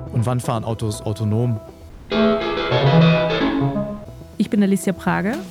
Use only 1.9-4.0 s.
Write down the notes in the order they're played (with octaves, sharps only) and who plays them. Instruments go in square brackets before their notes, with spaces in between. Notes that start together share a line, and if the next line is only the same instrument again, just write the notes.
[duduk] A3 [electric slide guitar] G#4 B4
[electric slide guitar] G#4 B4
G#4 B4
[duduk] B2 [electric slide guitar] A4 C#5
[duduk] C#3
[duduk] E3 [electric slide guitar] B4 D#5
[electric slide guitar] B4 D#5
A4 C#5
C#4 E4
[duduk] C#3
G#3